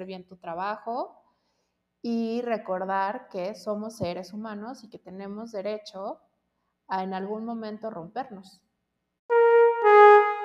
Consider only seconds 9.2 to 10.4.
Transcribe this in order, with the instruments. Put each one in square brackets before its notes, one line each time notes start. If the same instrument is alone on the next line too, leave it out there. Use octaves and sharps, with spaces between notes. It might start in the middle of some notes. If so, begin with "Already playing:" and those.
[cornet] A#4
G#4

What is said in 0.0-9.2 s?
bien tu trabajo y recordar que somos seres humanos y que tenemos derecho a en algún momento rompernos.